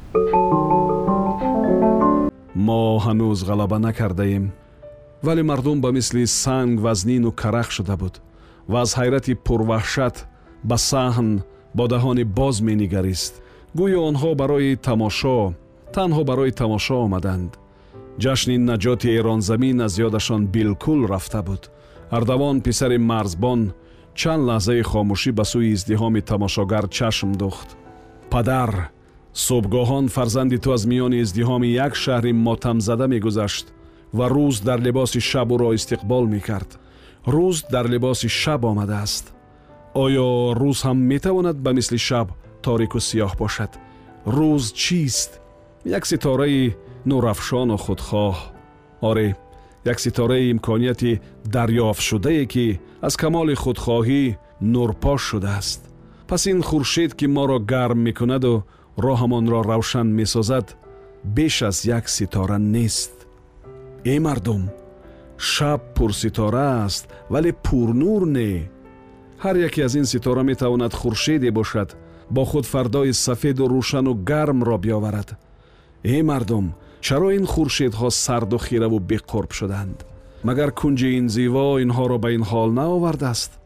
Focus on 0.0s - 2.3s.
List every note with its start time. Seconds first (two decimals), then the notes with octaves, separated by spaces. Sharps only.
0.14 F#3 A4
0.33 F#3 A5
0.51 D#3 C6
0.71 F#3 A5
0.89 A4
1.07 G3 C6
1.26 A5
1.41 C4
1.45 A5
1.54 A3
1.64 F#3 D#5
1.82 A3 A5
2.00 D4 C6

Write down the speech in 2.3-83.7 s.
Мо ҳанӯз ғалаба накардаем вале мардум ба мисли санг вазнину карах шуда буд ва аз ҳайрати пурваҳшат ба саҳн бо даҳони боз менигарист. гӯё онҳо барои тамошо танҳо барои тамошо омаданд. ҷашни наҷоти эронзамин аз ёдашон билкул рафта буд. ардавон писари марзбон чанд лаҳзаи хомӯшӣ ба сӯи издиҳоми тамошогар чашм духт падар субҳгоҳон фарзанди ту аз миёни издиҳоми як шаҳри мотамзада мегузашт ва рӯз дар либоси шаб ӯро истиқбол мекард рӯз дар либоси шаб омадааст оё рӯз ҳам метавонад ба мисли шаб торику сиёҳ бошад рӯз чист як ситораи нурафшону худхоҳ оре як ситораи имконияти дарёфтшудае ки аз камоли худхоҳӣ нурпош шудааст пас ин хуршед ки моро гарм мекунаду роҳамонро равшан месозад беш аз як ситора нест э мардум шаб пурситора аст вале пурнур не. Ҳар яке аз ин ситора метавонад хуршеде бошад бо худ фардои сафеду рӯшану гармро биёварад э мардум чаро ин хуршедҳо сарду хираву беқурб шуданд? Магар кунҷи ин зиво инҳоро ба ин ҳол наовардааст?